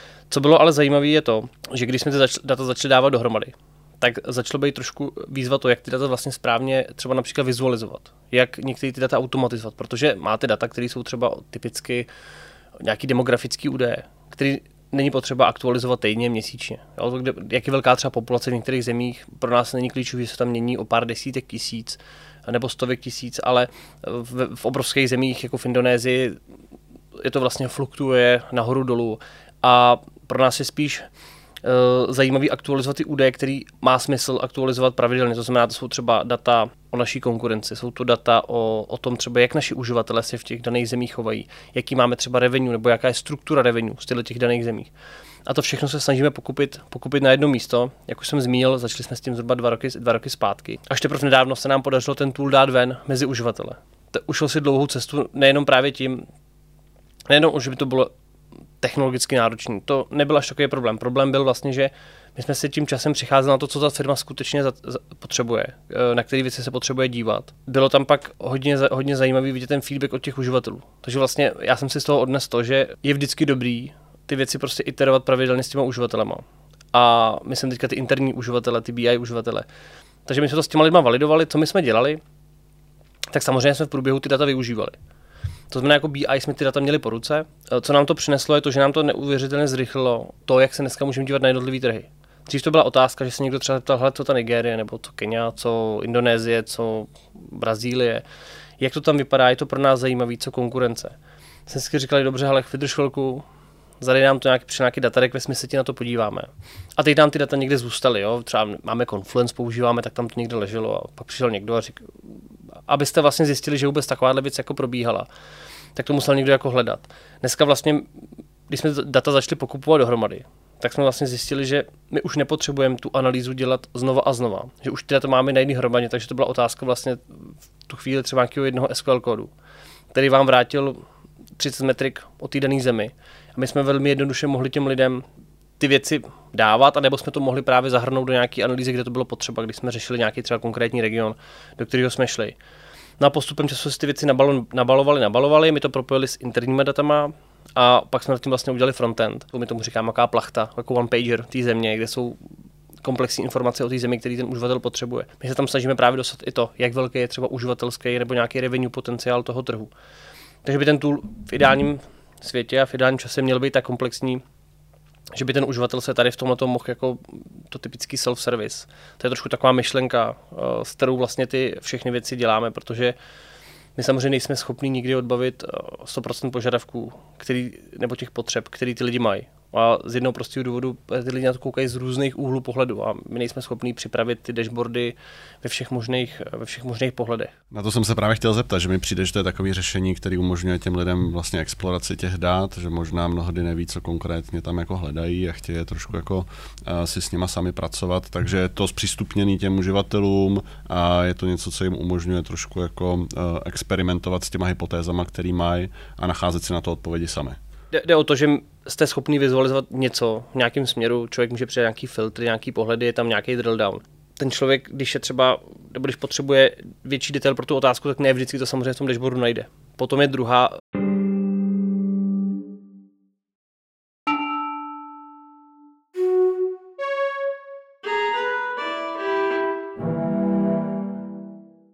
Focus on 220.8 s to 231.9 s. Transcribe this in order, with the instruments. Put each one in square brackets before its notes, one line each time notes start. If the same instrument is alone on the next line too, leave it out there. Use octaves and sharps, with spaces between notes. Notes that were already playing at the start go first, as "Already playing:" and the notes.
[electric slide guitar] G3 D4 G4 G#4 C5
[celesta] D4 A5 E6 D7 F7
[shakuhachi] F#4
[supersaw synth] C#5
[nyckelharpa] G#4 A#5
B4
E4 D5
E4 G4
[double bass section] E3 G3 A#3